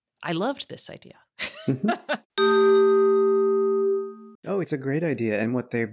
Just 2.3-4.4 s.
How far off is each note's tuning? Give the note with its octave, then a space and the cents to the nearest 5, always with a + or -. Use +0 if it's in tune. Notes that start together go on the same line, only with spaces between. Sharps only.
A3 +15 G4 +0 D#6 +0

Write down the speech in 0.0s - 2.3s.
I loved this idea. Mm-hmm.